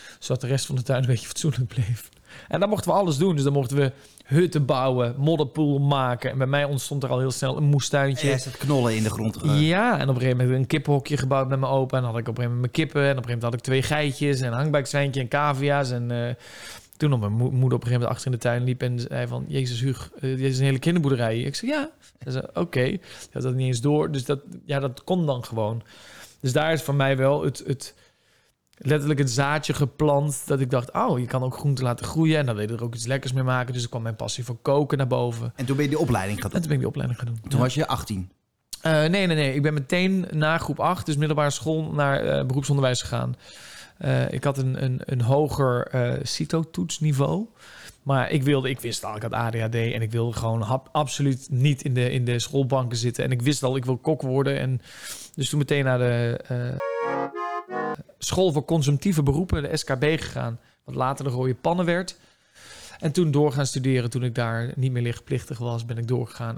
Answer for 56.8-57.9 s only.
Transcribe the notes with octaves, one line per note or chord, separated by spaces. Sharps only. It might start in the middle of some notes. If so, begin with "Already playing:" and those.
Already playing: A#4 C#5
C#3 F3 A#3 C#4
F4 G#4
D#3 G#3 B3 F#4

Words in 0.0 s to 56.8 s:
zodat de rest van de tuin een beetje fatsoenlijk bleef. En dan mochten we alles doen. Dus dan mochten we hutten bouwen, modderpoel maken. En bij mij ontstond er al heel snel een En moestuintje. jij zat knollen in de grond. Ja, en op een gegeven moment een kippenhokje gebouwd met mijn opa. En dan had ik op een gegeven moment mijn kippen. En op een gegeven moment had ik twee geitjes en een en cavia's. En eh, toen op mijn mo- moeder op een gegeven moment achter in de tuin liep en zei van... Jezus Huug, eh, dit is een hele kinderboerderij. Ik zei ja. Ze zei oké. Ik had dat niet eens door. Dus dat, ja, dat kon dan gewoon. Dus daar is voor mij wel het... het letterlijk het zaadje geplant. Dat ik dacht, oh, je kan ook groenten laten groeien. En dan wil je er ook iets lekkers mee maken. Dus er kwam mijn passie voor koken naar boven. En toen ben je die opleiding gaan En doen. toen ben ik die opleiding gaan doen. Toen Ja. was je 18. Eh, nee, nee, nee. Ik ben meteen na groep 8, dus middelbare school, naar eh, beroepsonderwijs gegaan. Eh, ik had een, een, een hoger CITO-toetsniveau. Maar ik wilde, ik wist al, ik had ADHD en ik wilde gewoon absoluut niet in de, in de schoolbanken zitten. En ik wist al, ik wil kok worden. En dus toen meteen naar de eh,